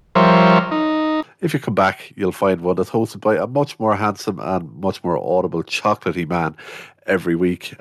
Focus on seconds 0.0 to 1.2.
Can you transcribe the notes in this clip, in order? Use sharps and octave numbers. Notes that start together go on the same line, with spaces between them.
F3 G3 A#4 C5 C#5 E5
D#4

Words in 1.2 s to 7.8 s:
If you come back, you'll find one that's hosted by a much more handsome and much more audible, chocolatey man every week.